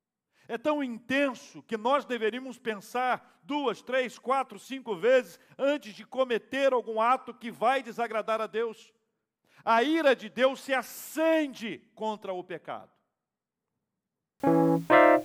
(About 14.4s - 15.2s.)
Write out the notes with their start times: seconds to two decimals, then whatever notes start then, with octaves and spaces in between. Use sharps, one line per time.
14.44 E3 C#4
14.90 D#4 F4 C5 D5 E5 F5